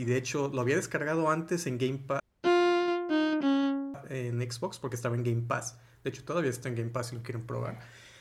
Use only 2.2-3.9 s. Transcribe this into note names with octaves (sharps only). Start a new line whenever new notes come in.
F4
D#4
C#4